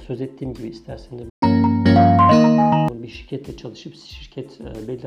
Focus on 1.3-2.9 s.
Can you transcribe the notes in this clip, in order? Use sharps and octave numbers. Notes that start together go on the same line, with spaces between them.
G2 F3 A#3 C#4 A#5
A#5
G2 F3 A#3 C#4
F5
C6
D#3 A#3 D#4 D#5
A#5
G#5
D#3 A#5